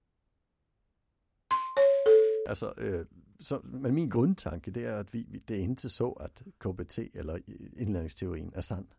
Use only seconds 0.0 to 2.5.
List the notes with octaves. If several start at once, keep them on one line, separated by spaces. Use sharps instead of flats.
C6
C#5
A4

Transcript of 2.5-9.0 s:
Alltså, øh, så, men min grundtanke det är att vi, det är inte så att KBT eller inlärningsteorin är sann.